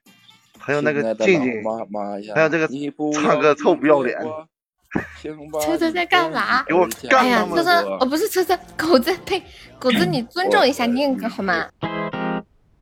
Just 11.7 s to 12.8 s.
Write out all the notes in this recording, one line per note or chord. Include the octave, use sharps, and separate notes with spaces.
E3 G#3 E4 G#4 C5
F3 G#3 C4 G4 A#4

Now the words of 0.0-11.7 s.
还有那个静静还有这个唱歌臭不要脸，车车在干嘛？给我干哎呀，车车，哦，不是车车，狗子，呸，狗子， 你尊重一下宁哥好吗？